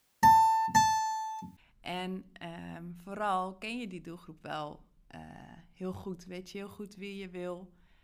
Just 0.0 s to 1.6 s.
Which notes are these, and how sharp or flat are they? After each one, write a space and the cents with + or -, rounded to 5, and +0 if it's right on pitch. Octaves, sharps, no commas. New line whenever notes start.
A5 +20
A5 -5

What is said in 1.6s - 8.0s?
En vooral ken je die doelgroep wel uh, heel goed. Weet je heel goed wie je wil